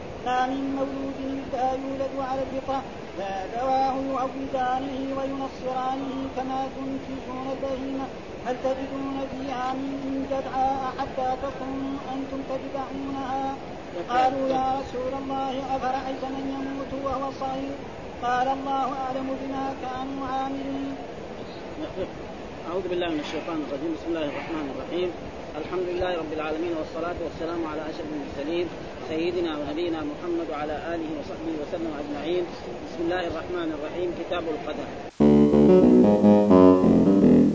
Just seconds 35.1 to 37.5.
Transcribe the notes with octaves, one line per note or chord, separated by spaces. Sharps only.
D2
D2
F#3
B1
G#2
G#2
F#2
F1
G2
E1